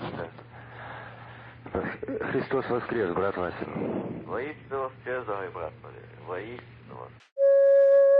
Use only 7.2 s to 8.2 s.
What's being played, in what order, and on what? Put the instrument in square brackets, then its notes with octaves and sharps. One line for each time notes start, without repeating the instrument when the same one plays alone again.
[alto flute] C#5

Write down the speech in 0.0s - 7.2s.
Да. Христос воскрес, брат Вася. Воистину воскрес, дорогой брат Валерий. Воистину.